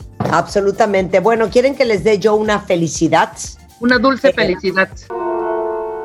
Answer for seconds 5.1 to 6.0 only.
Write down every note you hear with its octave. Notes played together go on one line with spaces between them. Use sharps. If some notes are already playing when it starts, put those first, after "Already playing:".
Already playing: A#3 F4 F#4
A3
A3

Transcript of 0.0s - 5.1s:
Absolutamente. Bueno, ¿quieren que les dé yo una felicidad? Una dulce Eh, felicidad.